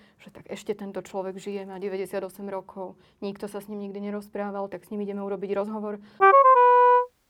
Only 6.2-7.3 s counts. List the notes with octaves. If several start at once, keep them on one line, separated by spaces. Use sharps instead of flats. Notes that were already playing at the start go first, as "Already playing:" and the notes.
G4
C#5
C5
B4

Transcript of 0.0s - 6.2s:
že tak ešte tento človek žije, má 98 rokov, nikto sa s ním nikdy nerozprával, tak s ním ideme urobiť rozhovor